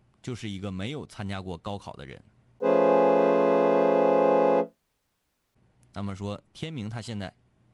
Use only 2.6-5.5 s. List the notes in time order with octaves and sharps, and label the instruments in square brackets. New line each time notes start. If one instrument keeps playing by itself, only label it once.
[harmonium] F3 A3 C#4 G#4 B4 C5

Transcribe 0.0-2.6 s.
就是一个没有参加过高考的人。